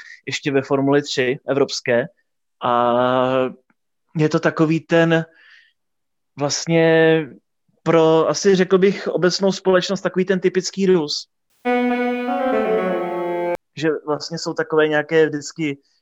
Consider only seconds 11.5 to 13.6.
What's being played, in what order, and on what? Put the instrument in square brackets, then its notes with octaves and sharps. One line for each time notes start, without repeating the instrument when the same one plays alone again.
[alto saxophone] B3
B3
C#4
C4
A3
F#3
F#3
F3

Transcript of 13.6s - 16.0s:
že vlastně jsou takové nějaké vždycky